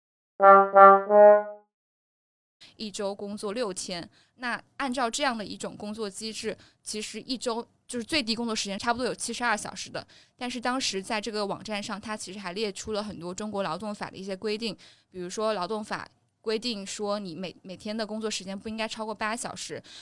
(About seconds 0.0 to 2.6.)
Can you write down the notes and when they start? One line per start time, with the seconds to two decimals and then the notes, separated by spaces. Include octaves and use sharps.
0.41 G3
0.75 G3
1.09 G#3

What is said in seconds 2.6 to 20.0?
一周工作六天。那按照这样的一种工作机制，其实一周就是最低工作时间差不多有七十二小时的。但是当时在这个网站上，它其实还列出了很多中国劳动法的一些规定，比如说劳动法。规定说，你每每天的工作时间不应该超过八小时，